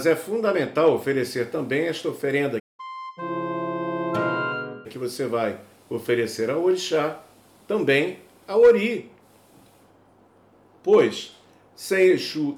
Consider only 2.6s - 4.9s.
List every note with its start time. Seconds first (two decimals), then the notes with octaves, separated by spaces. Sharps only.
2.80 C6
3.19 C#3 F3 E4 C5
4.14 B2 D3 G#3 F6